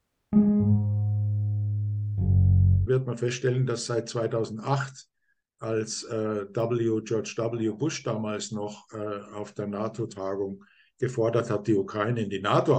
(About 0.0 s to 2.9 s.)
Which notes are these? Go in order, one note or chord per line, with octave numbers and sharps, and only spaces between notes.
G#3
G#2
F#1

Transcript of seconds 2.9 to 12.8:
wird man feststellen, dass seit 2008, als äh, W. George W. Bush damals noch äh, auf der NATO-Tagung gefordert hat, die Ukraine in die NATO